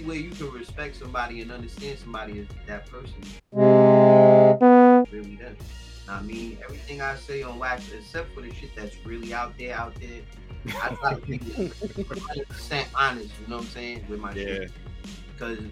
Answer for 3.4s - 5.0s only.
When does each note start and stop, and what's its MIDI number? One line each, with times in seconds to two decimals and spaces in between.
3.55 4.51 48
3.55 4.51 56
4.62 5.00 59